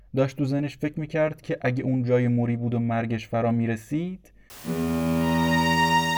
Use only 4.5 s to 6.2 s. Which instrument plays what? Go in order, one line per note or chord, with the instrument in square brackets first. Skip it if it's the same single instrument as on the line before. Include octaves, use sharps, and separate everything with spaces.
[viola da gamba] E2
[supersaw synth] A#5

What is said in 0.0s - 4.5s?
داشت تو زنش فکر می‌کرد که اگه اون جای موری بود و مرگش فرا می‌رسید